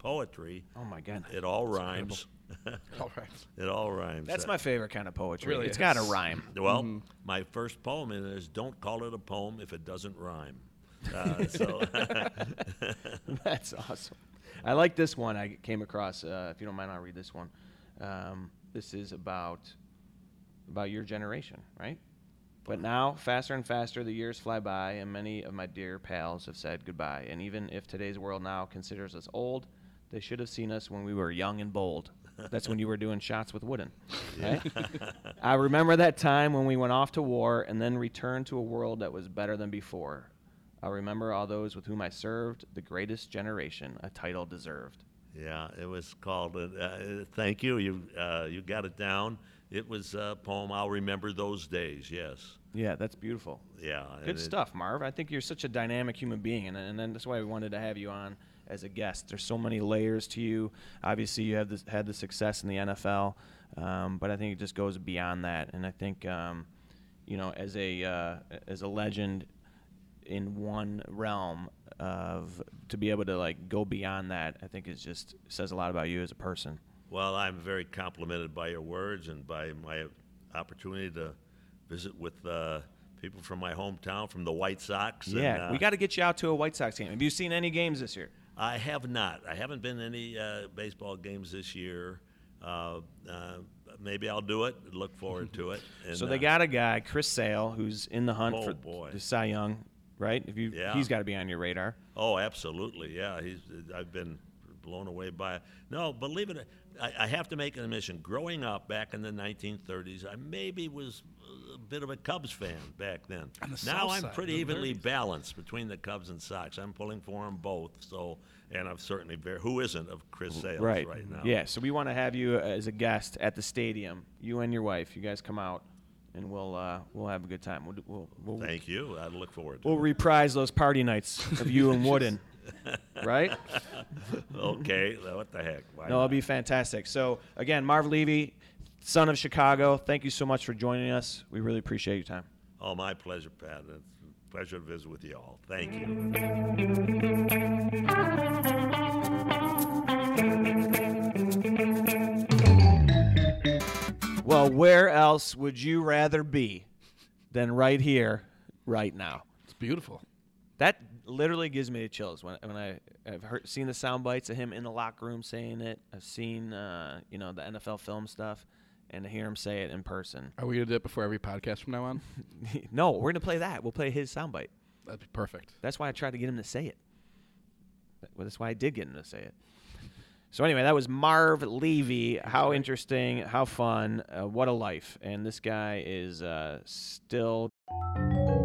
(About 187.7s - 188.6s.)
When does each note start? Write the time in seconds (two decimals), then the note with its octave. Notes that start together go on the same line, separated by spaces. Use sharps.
187.88 F2 F#5
188.01 E6
188.15 D2 G#2 C3 F#3 D4
188.31 G3 C#5
188.47 A2 E3 C#4 A#4 B4 G#5